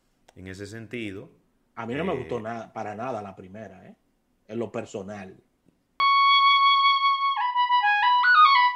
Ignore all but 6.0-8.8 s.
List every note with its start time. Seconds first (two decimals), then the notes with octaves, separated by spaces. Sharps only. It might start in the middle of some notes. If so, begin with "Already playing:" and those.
Already playing: C#6
7.37 G#5
7.41 B5
7.54 B5
7.69 B5
7.82 G#5
8.03 B5
8.24 F#6
8.35 D#6
8.45 C#6
8.55 B5